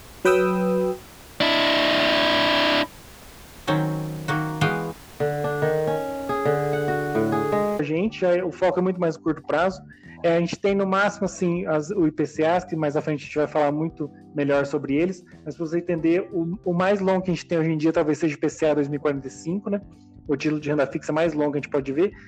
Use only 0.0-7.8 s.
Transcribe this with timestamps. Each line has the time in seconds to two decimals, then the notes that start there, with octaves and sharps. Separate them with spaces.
0.25 F#3 B4 G5 D#6 E6
1.41 D4 E4
3.67 D#3 F#3 C4 C#4
4.28 D#3 A#3 F#4
4.61 E3 G#3 B3 F#4 F5 G5
5.20 D3
5.44 D4
5.62 D#3
5.87 C#4
6.29 G#4
6.45 D3
6.73 F#5
6.88 F#4
7.15 A2
7.32 G#4
7.52 G#3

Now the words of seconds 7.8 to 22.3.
a gente, já, é, o foco é muito mais curto prazo. É, a gente tem no máximo assim as, o IPCA, que mais à frente a gente vai falar muito melhor sobre eles, mas para você entender, o, o, mais longo que a gente tem hoje em dia talvez seja o IPCA 2045, né? O título de renda fixa mais longo que a gente pode ver.